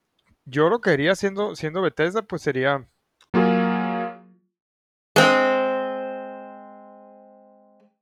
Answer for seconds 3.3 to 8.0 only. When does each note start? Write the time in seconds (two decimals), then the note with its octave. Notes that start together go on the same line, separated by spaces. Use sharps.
3.34 F#3 A#3 F4 G#4
5.16 G#3 C4